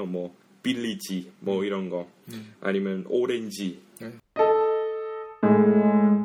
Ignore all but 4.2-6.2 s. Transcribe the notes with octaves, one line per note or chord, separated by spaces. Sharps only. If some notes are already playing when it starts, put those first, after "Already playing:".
A4 D#5
A2 G#3